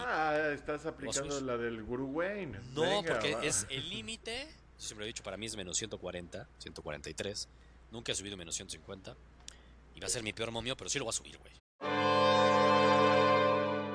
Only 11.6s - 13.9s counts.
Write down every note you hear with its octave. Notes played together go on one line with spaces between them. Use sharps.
G#2 D3 B4 C5 D5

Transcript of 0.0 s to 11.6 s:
Ah, estás aplicando la del Guru Wayne. No, Venga, porque va. es el límite. yo Siempre lo he dicho, para mí es menos 140, 143. Nunca he subido menos 150. Y va a ser mi peor momio, pero sí lo voy a subir, güey.